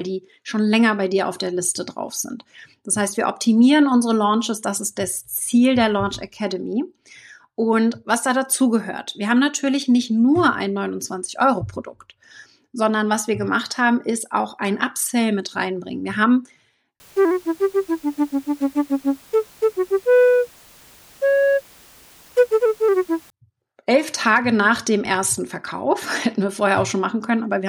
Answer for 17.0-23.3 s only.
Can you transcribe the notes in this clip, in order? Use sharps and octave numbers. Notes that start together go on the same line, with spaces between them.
G4
E4
F#4
E4
G4
G4
E4
D4
D4
C#4
D4
C#4
D4
C#4
C#4
A4
A4
F#4
G4
B4
C#5
B4
A4
B4
A4
A4
G4
F#4
E4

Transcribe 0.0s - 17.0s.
die schon länger bei dir auf der Liste drauf sind. Das heißt, wir optimieren unsere Launches. Das ist das Ziel der Launch Academy. Und was da dazu gehört. Wir haben natürlich nicht nur ein 29 Euro Produkt, sondern was wir gemacht haben, ist auch ein Upsell mit reinbringen. Wir haben